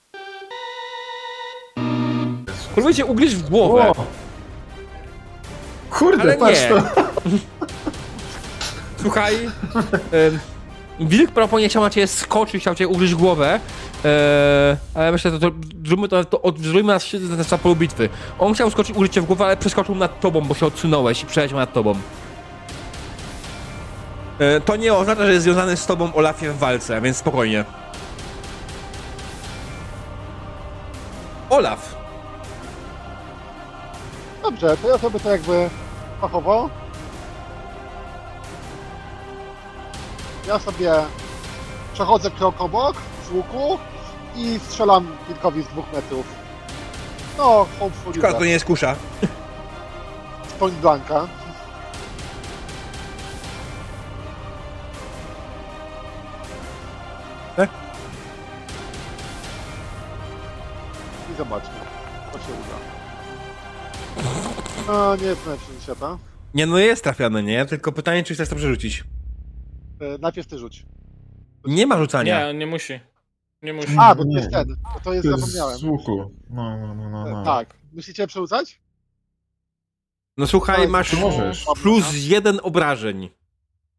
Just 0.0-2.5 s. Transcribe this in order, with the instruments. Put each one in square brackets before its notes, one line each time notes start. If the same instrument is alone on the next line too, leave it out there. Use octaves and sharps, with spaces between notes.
[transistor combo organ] G4
B4 A#5
[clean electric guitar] B2 [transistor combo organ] A#3 D4 D#4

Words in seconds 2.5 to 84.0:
Próbujcie ugryźć w głowę. O. Kurde, Ale patrz nie. to. Słuchaj, Wilk prawdopodobnie chciał na ciebie skoczyć, chciał cię ugryźć głowę, eee, ale myślę, że to, to zróbmy to, to od, zróbmy na, na, na polu bitwy. On chciał skoczyć, ugryźć cię w głowę, ale przeskoczył nad tobą, bo się odsunąłeś i przeleciał nad tobą. Eee, to nie oznacza, że jest związany z tobą Olafie w walce, więc spokojnie. Olaf! Dobrze, to ja sobie to jakby fachowo. Ja sobie przechodzę krok obok z łuku i strzelam wilkowi z dwóch metrów. No, hopefully Szkoda, to nie jest kusza. z point blanka. Zobaczmy, co się uda. No, nie jest najlepszy świata. Nie, no jest trafiony, nie? Tylko pytanie, czy chcesz to przerzucić. E, najpierw ty rzuć. Nie ma rzucania. Nie, nie musi. Nie musi. A, bo to Nie. jest ten. To, to jest, To jest zapomniałem. z łuku. No, no, no, no. no. E, Tak. Musicie przerzucać? No słuchaj, Tak, masz możesz. plus jeden obrażeń.